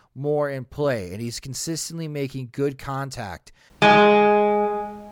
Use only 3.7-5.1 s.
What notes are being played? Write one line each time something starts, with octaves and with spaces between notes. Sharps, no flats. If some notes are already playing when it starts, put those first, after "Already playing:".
G#3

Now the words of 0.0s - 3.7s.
more in play and he's consistently making good contact